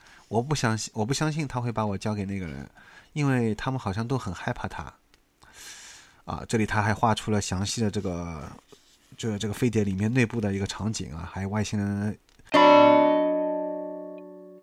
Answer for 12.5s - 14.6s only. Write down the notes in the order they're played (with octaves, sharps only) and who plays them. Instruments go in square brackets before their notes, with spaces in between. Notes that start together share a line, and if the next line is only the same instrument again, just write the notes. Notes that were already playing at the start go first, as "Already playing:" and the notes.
[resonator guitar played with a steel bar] F#3 D4 [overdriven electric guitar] D#5 B5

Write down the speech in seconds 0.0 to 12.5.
我不相信，我不相信他会把我交给那个人，因为他们好像都很害怕他。啊！这里他还画出了详细的这个，就这个飞碟里面内部的一个场景啊，还有外星人